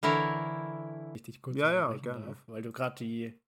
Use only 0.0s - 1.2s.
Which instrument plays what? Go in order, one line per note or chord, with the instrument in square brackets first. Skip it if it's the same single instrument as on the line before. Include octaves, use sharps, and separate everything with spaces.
[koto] D3 E3 E4 A#4 C#5